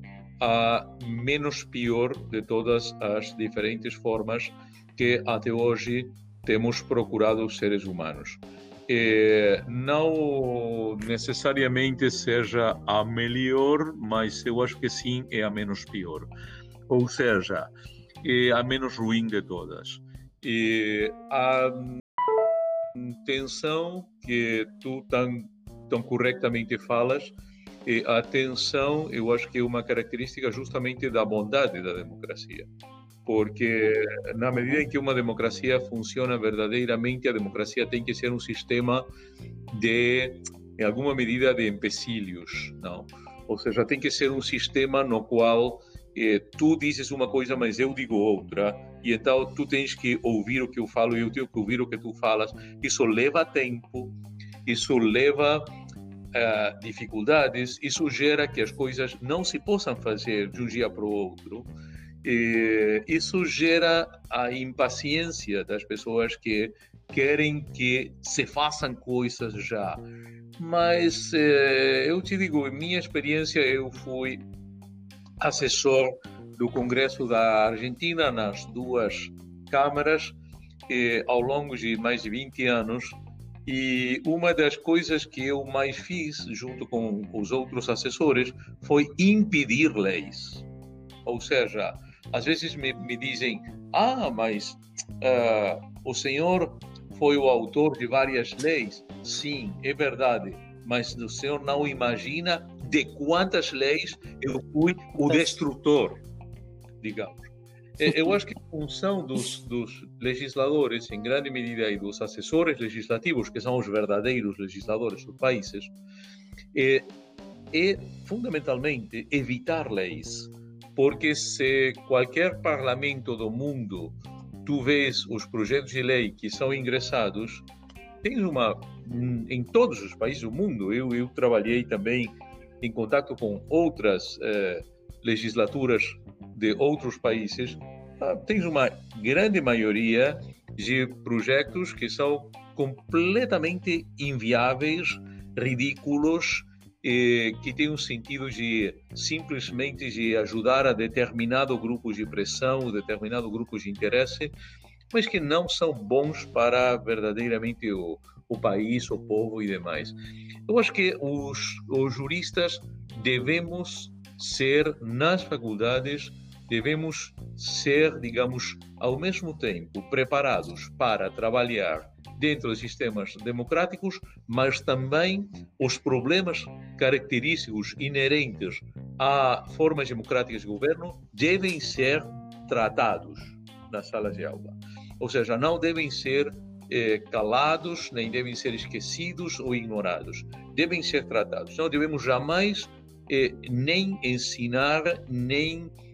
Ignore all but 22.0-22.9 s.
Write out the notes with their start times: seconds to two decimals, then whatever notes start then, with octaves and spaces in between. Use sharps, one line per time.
22.18 B5
22.28 A4
22.38 E5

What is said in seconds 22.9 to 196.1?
tensão que tu tão, tão corretamente falas, e a tensão, eu acho que é uma característica justamente da bondade da democracia porque na medida em que uma democracia funciona verdadeiramente, a democracia tem que ser um sistema de, em alguma medida, de empecilhos, não? Ou seja, tem que ser um sistema no qual eh, tu dizes uma coisa, mas eu digo outra, e então tu tens que ouvir o que eu falo e eu tenho que ouvir o que tu falas. Isso leva tempo, isso leva uh, dificuldades, isso gera que as coisas não se possam fazer de um dia para o outro. E isso gera a impaciência das pessoas que querem que se façam coisas já. Mas eh, eu te digo, em minha experiência, eu fui assessor do Congresso da Argentina nas duas câmaras eh, ao longo de mais de 20 anos. E uma das coisas que eu mais fiz, junto com os outros assessores, foi impedir leis. Ou seja, às vezes me, me dizem: ah, mas uh, o senhor foi o autor de várias leis. Sim, é verdade. Mas o senhor não imagina de quantas leis eu fui o destrutor, digamos. Eu acho que a função dos, dos, legisladores, em grande medida, e dos assessores legislativos, que são os verdadeiros legisladores dos países, é, é fundamentalmente evitar leis porque se qualquer parlamento do mundo tu vês os projetos de lei que são ingressados, tens uma em todos os países do mundo. Eu, eu trabalhei também em contato com outras eh, legislaturas de outros países. Ah, tens uma grande maioria de projetos que são completamente inviáveis, ridículos, que têm um sentido de simplesmente de ajudar a determinado grupo de pressão, determinado grupo de interesse, mas que não são bons para verdadeiramente o, o país, o povo e demais. Eu acho que os, os juristas devemos ser nas faculdades devemos ser, digamos, ao mesmo tempo preparados para trabalhar dentro de sistemas democráticos, mas também os problemas característicos inerentes a formas democráticas de governo devem ser tratados nas salas de aula. Ou seja, não devem ser eh, calados, nem devem ser esquecidos ou ignorados. Devem ser tratados. Não devemos jamais eh, nem ensinar, nem